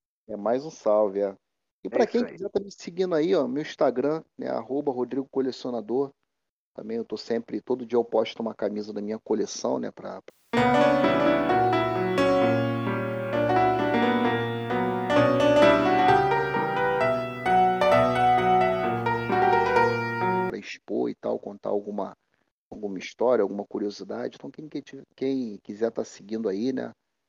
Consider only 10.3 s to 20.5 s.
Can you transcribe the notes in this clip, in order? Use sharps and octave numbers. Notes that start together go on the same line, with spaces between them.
A#3
C#3 B3
D4
C#4
E3 G3 E4
D4
E4
A#2 F#4
E4
F#3
C#4
A#2
G3
A#2 D4
F#4
E4
G3 D4
A#3
B3
A#2 A#3
F#3 B3
D4
B2 C#4
D4
D4
G3 E4
F#4
F#4
C#3 G4
A#4
E3 G3 A#4
B4
B2 E5
F#3 F#5
D5
B2 E5
F#5
F#3 F#5
E5
A#2
A#4
G3 F#4
G4
A#4
B4
A#2 A#4
F#3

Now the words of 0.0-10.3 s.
É mais um salve, é. E para isso quem quiser estar me seguindo aí, ó, meu Instagram, né, arroba Rodrigo Colecionador. Também eu tô sempre, todo dia eu posto uma camisa da minha coleção, né, para